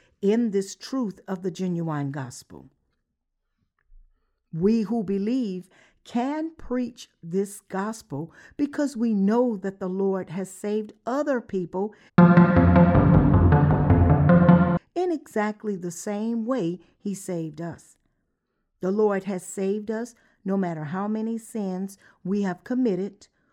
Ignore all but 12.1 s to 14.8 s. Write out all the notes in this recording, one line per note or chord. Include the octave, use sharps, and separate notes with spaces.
F3
F3
F2
F3
G1
G1
F2
D3
G1
F2
D3
F3
F3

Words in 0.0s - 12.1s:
in this truth of the genuine gospel. We who believe can preach this gospel because we know that the Lord has saved other people